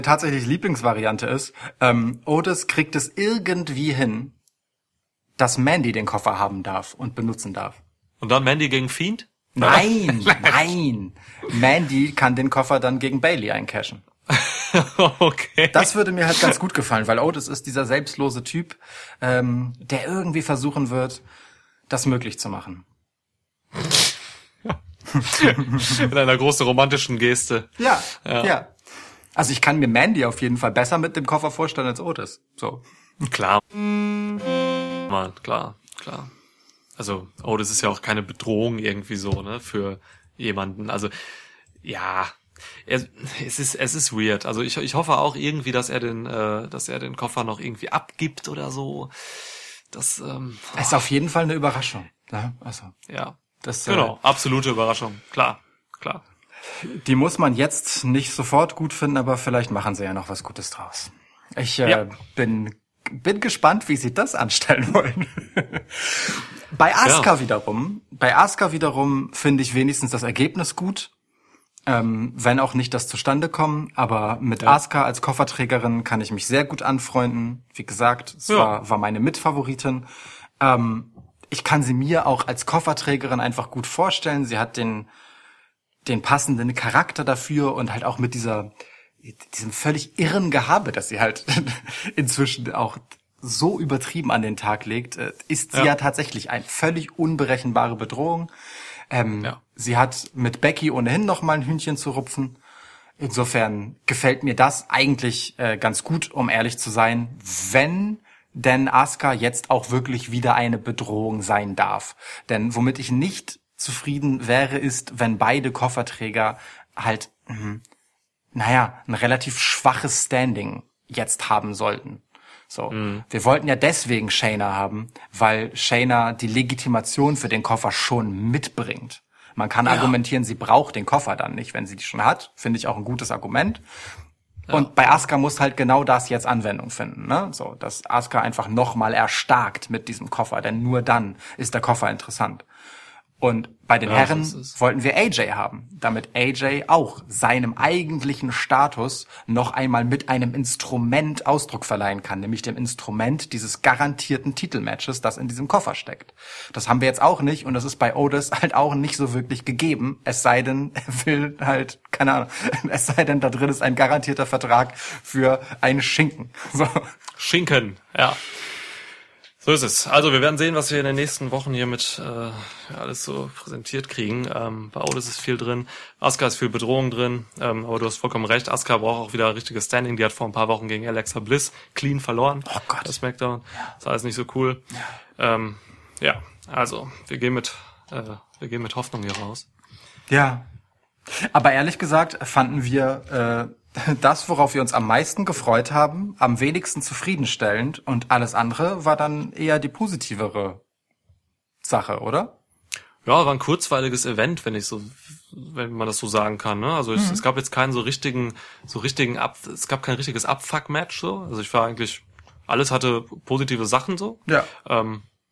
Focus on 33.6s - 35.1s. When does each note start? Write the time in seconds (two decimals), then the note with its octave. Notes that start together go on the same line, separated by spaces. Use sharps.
33.73 G#3
34.41 F3 C4